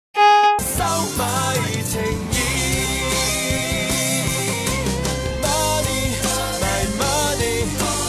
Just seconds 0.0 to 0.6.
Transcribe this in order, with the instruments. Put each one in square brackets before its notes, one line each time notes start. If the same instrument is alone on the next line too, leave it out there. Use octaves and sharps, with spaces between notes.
[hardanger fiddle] G#4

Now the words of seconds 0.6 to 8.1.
收买情。